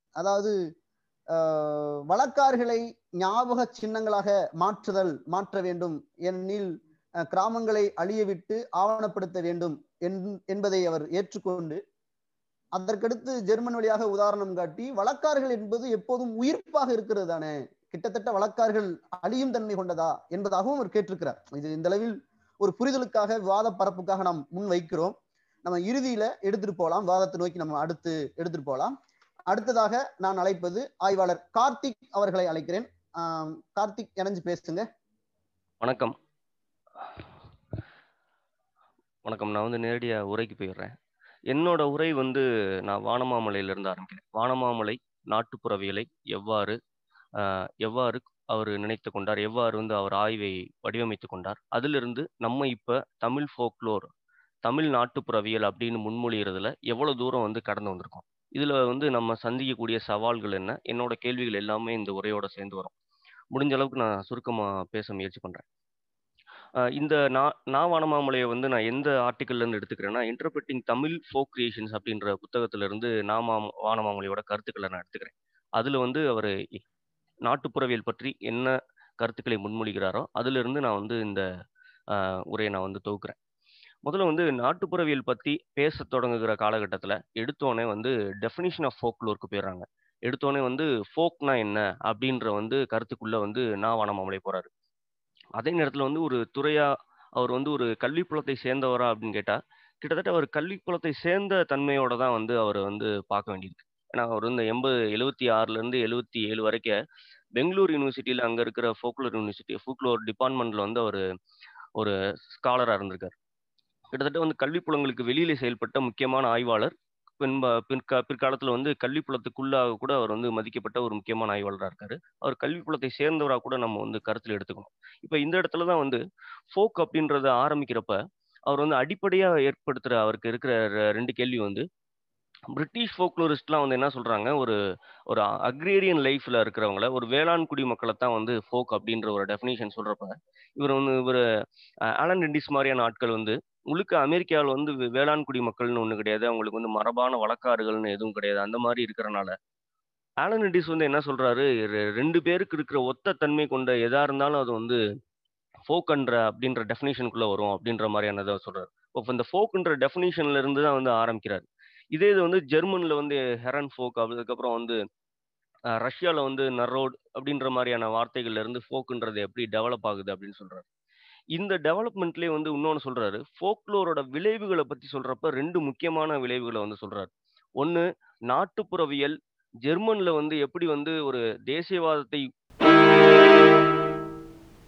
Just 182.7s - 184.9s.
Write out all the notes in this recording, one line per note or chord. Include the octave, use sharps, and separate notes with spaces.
D#3 G#3 D#4 E4 G4 E5